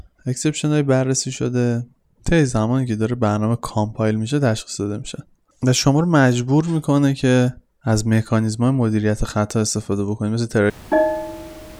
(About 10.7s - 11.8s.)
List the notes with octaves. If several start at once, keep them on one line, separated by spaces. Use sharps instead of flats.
D#4 E4 D#5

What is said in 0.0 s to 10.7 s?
exception های بررسی شده طی زمانی که داره برنامه compile میشه تشخیص داده میشه. و شما رو مجبور می‌کنه که از مکانیزم های مدیریت خطا استفاده بکنید مثل try